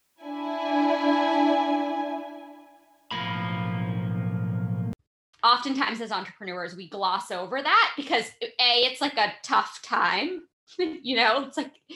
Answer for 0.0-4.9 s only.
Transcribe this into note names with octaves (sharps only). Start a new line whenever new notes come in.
D4 E4 G#5
B1 A2 F3 A#3 B5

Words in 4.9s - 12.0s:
oftentimes as entrepreneurs we gloss over that because a it's like a tough time you know it's like